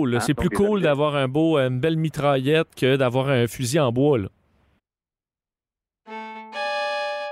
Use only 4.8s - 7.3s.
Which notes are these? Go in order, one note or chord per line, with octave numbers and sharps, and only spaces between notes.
A3 A4
D5 G#5